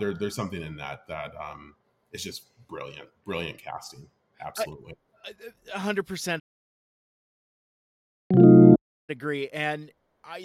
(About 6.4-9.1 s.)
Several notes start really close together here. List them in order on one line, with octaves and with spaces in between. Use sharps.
F#3 C3 F4 A3 D#4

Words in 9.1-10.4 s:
agree. And I